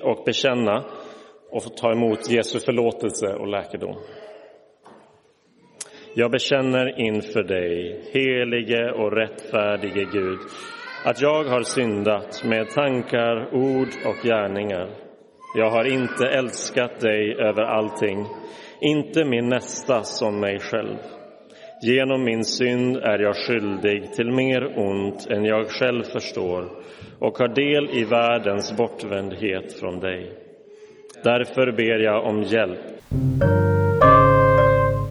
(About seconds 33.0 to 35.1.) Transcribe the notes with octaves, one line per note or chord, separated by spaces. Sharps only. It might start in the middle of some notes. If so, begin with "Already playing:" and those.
F#1 C3
G2 D3 F3 A#4 C#5
G#1 C#3 C5 C#5 D#5 D6
D5